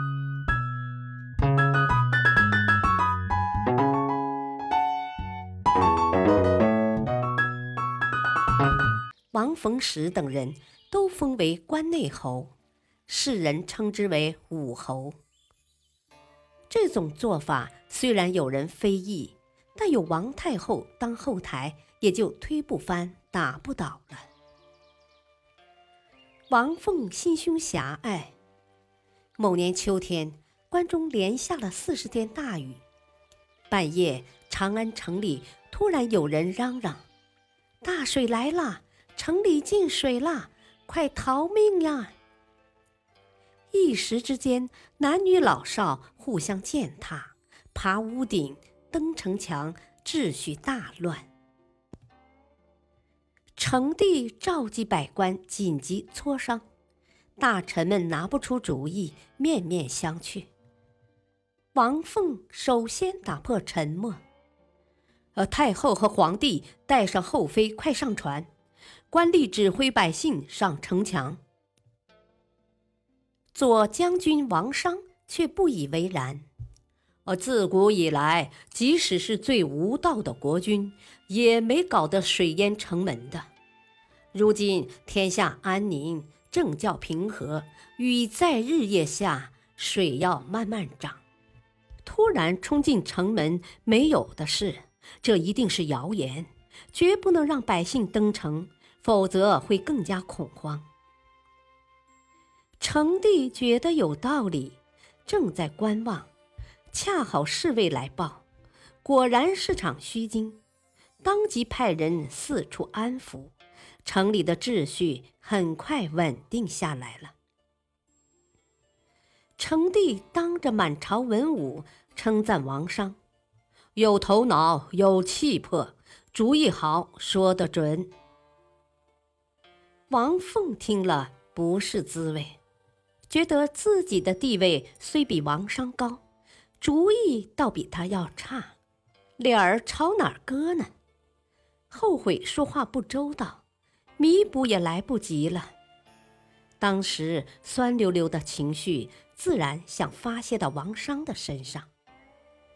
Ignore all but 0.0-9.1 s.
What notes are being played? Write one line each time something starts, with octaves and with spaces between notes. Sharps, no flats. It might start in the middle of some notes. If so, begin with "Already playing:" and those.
Already playing: C#3 D#6 F#6
B2 E6 G#6
B2
C#3
E6 G#6
D#6 F#6
B2 B5 D#6
F#6 A6
E6 G#6
G#2 E6 G#6
F#6 A6
E6 G#6
F#2 C#6 E6
B5 D#6
F#2 G#5 B5
G#2
B2
C#3 G#5 B5
A5 C#6
G#5 B5
G#5
F#5 A5
F#2
E2 G#5 B5
F#2
E2 A5 C#6
A5 C#6
F#2 C#5 E5
G#2 B4 D#5
F#2
B4 D#5
A2 C#5 E5
C#3
B2 D#5 F#5
C#6 E6
E6 G#6
C#6 E6
E6 G#6
D#6 F#6
D#6 F#6
C#6 E6
B2 C#6 E6
C#3
D#6 F#6
C#3
A2 D#6 F#6